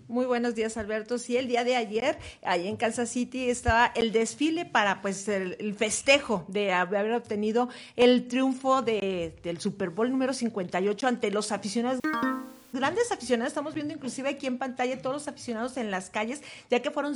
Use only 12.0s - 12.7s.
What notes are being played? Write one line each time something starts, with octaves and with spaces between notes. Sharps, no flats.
D#4
A#3
C4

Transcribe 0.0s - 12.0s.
Muy buenos días, Alberto. Sí, el día de ayer, ahí en Kansas City, estaba el desfile para pues el, festejo de haber obtenido el triunfo de, del Super Bowl número 58 ante los aficionados,